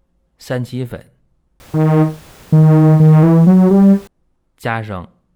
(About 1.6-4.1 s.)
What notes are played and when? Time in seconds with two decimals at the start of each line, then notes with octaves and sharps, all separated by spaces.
1.74 D#3
2.52 D#3
3.00 D#3
3.23 E3
3.47 F#3
3.71 G3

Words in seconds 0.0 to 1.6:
三七粉